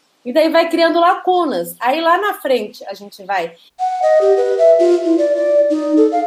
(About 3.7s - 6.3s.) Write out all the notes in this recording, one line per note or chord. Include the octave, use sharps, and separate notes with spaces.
F#5
D#5
G4
B4
E5
F4
E4
D5
D5
D#4
A4
F5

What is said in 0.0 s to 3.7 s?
E daí vai criando lacunas. Aí lá na frente a gente vai